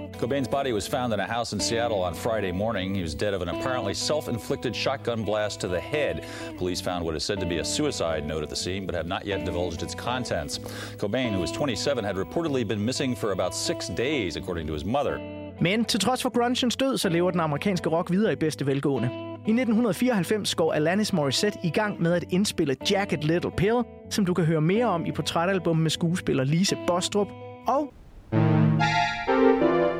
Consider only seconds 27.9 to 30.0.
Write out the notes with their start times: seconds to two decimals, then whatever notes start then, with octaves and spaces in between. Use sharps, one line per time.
28.32 A2 D#3
28.79 F5 G#5 A5 A#6 B6 D7
29.27 C4 G4 A4 A#4
29.61 E3 F4 D5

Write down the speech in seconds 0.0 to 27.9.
Cobain's body was found in a house in Seattle on Friday morning. He was dead of an apparently self-inflicted shotgun blast to the head. Police found what is said to be a suicide note at the scene, but have not yet divulged its contents. Cobain, who was 27, had reportedly been missing for about six days, according to his mother. Men til trods for grungens død, så lever den amerikanske rock videre i bedste velgående. I 1994 går Alanis Morissette i gang med at indspille Jacket Little Pill, som du kan høre mere om i portrætalbum med skuespiller Lise Bostrup. Og